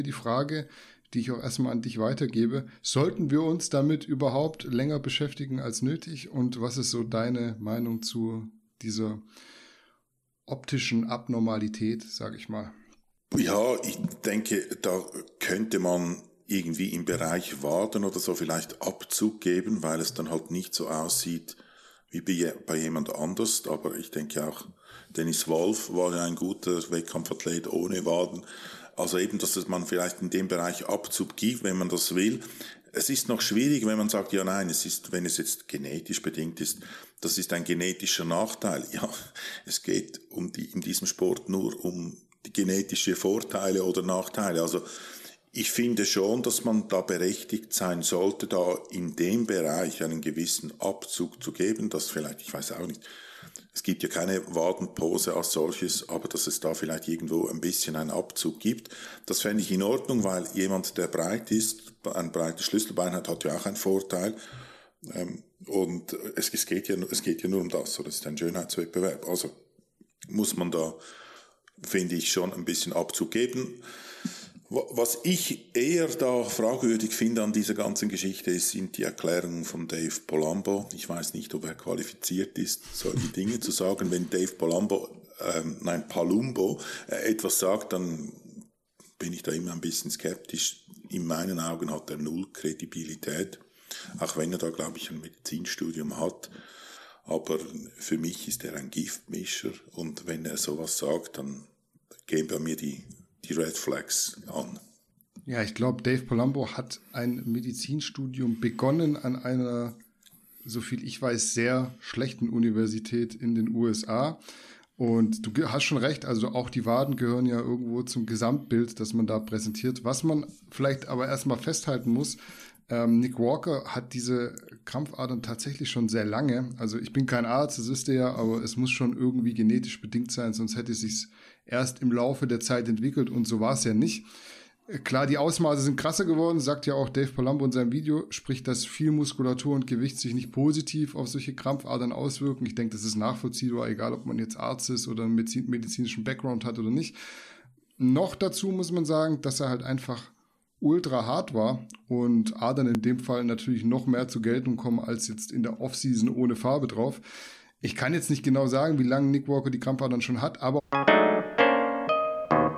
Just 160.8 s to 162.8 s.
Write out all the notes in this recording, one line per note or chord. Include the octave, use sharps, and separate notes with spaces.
C#3 G#5
F#3 G#3 A3 D4 D#4
A#3 C#4 D4 C5
D#5
D#2 B2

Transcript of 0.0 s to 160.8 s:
die Frage, die ich auch erstmal an dich weitergebe. Sollten wir uns damit überhaupt länger beschäftigen als nötig? Und was ist so deine Meinung zu dieser optischen Abnormalität, sage ich mal? Ja, ich denke, da könnte man irgendwie im Bereich Waden oder so vielleicht Abzug geben, weil es dann halt nicht so aussieht wie bei jemand anders. Aber ich denke auch, Dennis Wolf war ja ein guter Wettkampfathlet ohne Waden. Also eben, dass man vielleicht in dem Bereich Abzug gibt, wenn man das will. Es ist noch schwierig, wenn man sagt, ja nein, es ist, wenn es jetzt genetisch bedingt ist, das ist ein genetischer Nachteil. Ja, es geht um die, in diesem Sport nur um die genetische Vorteile oder Nachteile. Also ich finde schon, dass man da berechtigt sein sollte, da in dem Bereich einen gewissen Abzug zu geben, dass vielleicht, ich weiß auch nicht, es gibt ja keine Wadenpose als solches, aber dass es da vielleicht irgendwo ein bisschen einen Abzug gibt, das fände ich in Ordnung, weil jemand, der breit ist, ein breites Schlüsselbein hat, hat ja auch einen Vorteil. Ähm, und es, es, geht ja, es geht ja nur um das, oder es ist ein Schönheitswettbewerb. Also muss man da, finde ich, schon ein bisschen Abzug geben. Was ich eher da fragwürdig finde an dieser ganzen Geschichte, sind die Erklärungen von Dave Polambo. Ich weiß nicht, ob er qualifiziert ist, solche Dinge zu sagen. Wenn Dave Polambo, ähm, nein, Palumbo äh, etwas sagt, dann bin ich da immer ein bisschen skeptisch. In meinen Augen hat er null Kredibilität, auch wenn er da, glaube ich, ein Medizinstudium hat. Aber für mich ist er ein Giftmischer und wenn er sowas sagt, dann gehen bei mir die die Red Flags an. Ja, ich glaube, Dave Polambo hat ein Medizinstudium begonnen an einer, so viel ich weiß, sehr schlechten Universität in den USA. Und du hast schon recht, also auch die Waden gehören ja irgendwo zum Gesamtbild, das man da präsentiert. Was man vielleicht aber erstmal festhalten muss, ähm, Nick Walker hat diese Krampfadern tatsächlich schon sehr lange. Also ich bin kein Arzt, das wisst ihr ja, aber es muss schon irgendwie genetisch bedingt sein, sonst hätte es sich erst im Laufe der Zeit entwickelt und so war es ja nicht. Klar, die Ausmaße sind krasser geworden, sagt ja auch Dave Palumbo in seinem Video, sprich, dass viel Muskulatur und Gewicht sich nicht positiv auf solche Krampfadern auswirken. Ich denke, das ist nachvollziehbar, egal ob man jetzt Arzt ist oder einen medizinischen Background hat oder nicht. Noch dazu muss man sagen, dass er halt einfach ultra hart war und Adern in dem Fall natürlich noch mehr zur Geltung kommen als jetzt in der Offseason ohne Farbe drauf. Ich kann jetzt nicht genau sagen, wie lange Nick Walker die Krampfadern schon hat, aber